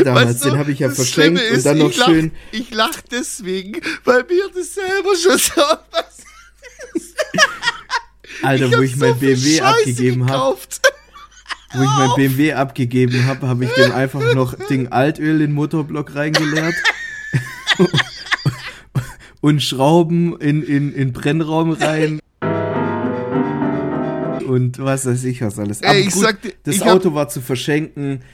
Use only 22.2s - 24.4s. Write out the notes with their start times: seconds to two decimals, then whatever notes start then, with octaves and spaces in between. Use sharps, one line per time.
22.42 G#2 E3 G3
22.72 G#2 F3 A#3
23.02 B2 G3 B3
23.32 F2 D3 G3 A#3
23.61 E2 C#3 F#3 A3 D4
23.91 D#3 F#3 A3 C4 D#4
24.21 C#3 E3 G3 C4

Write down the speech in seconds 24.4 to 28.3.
und was weiß ich was alles. Ey, ich sag dir, das ich hab- Auto war zu verschenken,